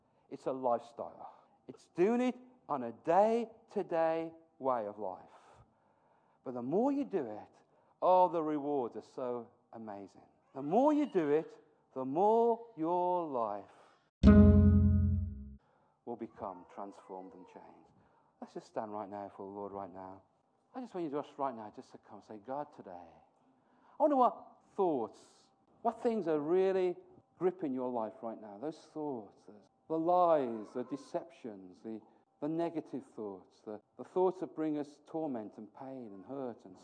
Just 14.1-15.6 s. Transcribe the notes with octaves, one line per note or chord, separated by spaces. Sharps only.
C2 F2 G#3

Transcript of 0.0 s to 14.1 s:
It's a lifestyle. It's doing it on a day to day way of life. But the more you do it, all the rewards are so amazing. The more you do it, the more your life